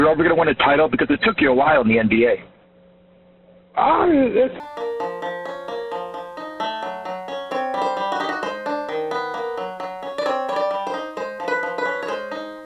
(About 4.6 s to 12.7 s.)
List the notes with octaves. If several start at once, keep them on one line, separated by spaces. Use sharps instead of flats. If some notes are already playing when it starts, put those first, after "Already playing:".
Already playing: D4
A#3
F3
F3
C#4
A#3
F3
F3
D#4
A3
F#3
F#3
C#4
C4 C#5
G3
C5
G3
F#4
D#4 G4
F#4
G#3 C5
D4
D#3
B3
A#3
F#3
F#3
C#4
D5
C4 C#5
G3 C#5
D5
G3
C5
D#4
G#3 C5
F3
B4
F3
B4
C#4
C#5
G#3 C5
D#4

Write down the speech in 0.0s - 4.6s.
were ever going to win a title because it took you a while in the NBA? I, at